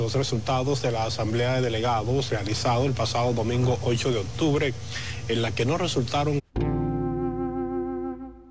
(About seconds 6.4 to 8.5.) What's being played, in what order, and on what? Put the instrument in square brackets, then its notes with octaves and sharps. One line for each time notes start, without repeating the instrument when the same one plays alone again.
[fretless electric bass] A1 D3 [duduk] C4 [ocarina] F4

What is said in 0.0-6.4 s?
los resultados de la Asamblea de Delegados realizado el pasado domingo 8 de octubre, en la que no resultaron